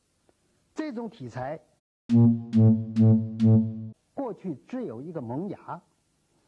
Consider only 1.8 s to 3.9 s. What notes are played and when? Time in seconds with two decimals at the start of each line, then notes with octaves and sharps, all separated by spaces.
2.12 A#2
2.55 A2
2.98 A2
3.42 A2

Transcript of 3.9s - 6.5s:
过去只有一个萌芽，